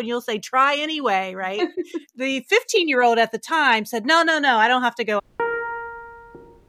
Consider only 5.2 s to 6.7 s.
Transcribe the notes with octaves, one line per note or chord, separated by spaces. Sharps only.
A#4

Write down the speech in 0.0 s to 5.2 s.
And you'll say, try anyway, right? the 15 year old at the time said, no, no, no, I don't have to go.